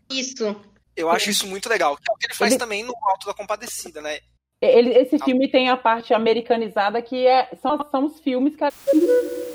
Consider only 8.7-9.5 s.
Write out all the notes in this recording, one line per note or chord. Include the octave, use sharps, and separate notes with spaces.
C#5
D#4
F4
B4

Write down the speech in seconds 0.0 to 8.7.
Isso. Eu acho isso muito legal. Que é o que ele faz Ele- também no Alto da Compadecida, né? Ele, esse filme tem a parte americanizada que é, são, são os filmes que a